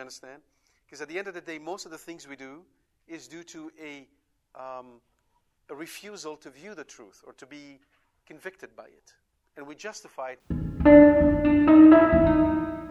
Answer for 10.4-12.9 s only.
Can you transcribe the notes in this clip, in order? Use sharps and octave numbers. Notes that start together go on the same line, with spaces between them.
C#4
C#4
D4
E4
D4
D#4
E4
E4
D#4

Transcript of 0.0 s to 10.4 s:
you understand? Because at the end of the day, most of the things we do is due to a, um, a refusal to view the truth or to be convicted by it. And we justify it